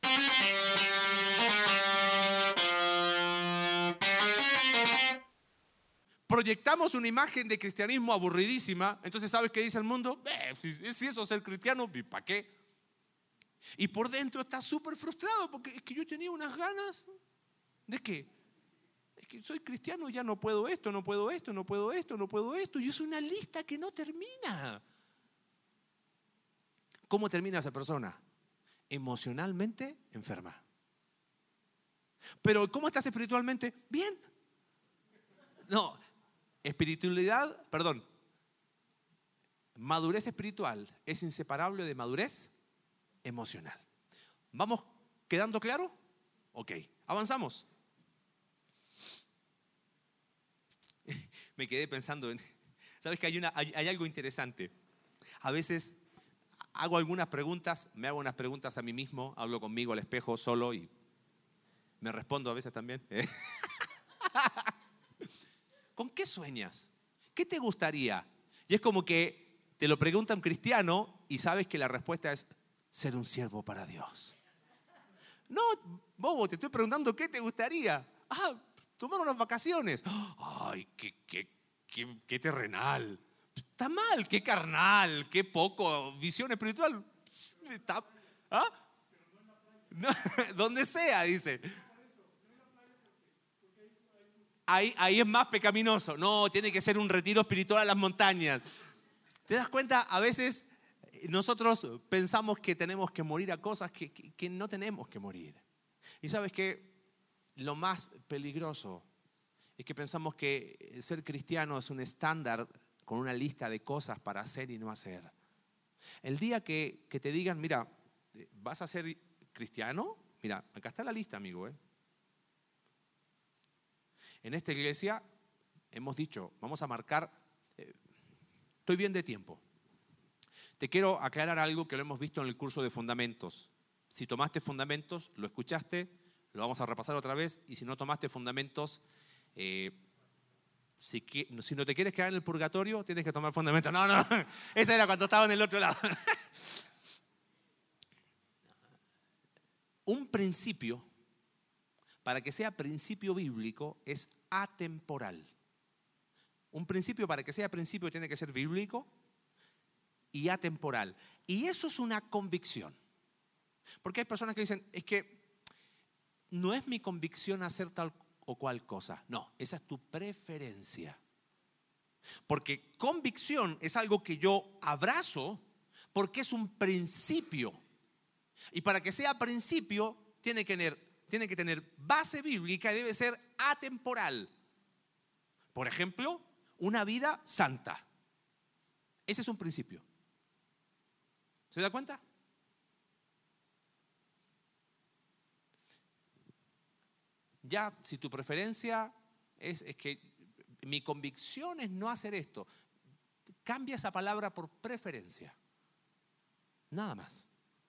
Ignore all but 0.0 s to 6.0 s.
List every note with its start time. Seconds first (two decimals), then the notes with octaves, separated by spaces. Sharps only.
0.04 C4
0.17 C#4
0.28 C4
0.40 G3
0.77 G3
1.39 A#3
1.48 G#3
1.67 G3
2.57 F3
4.02 G3
4.20 G#3
4.39 C#4
4.56 C4
4.74 A#3
4.85 A#3
4.92 C4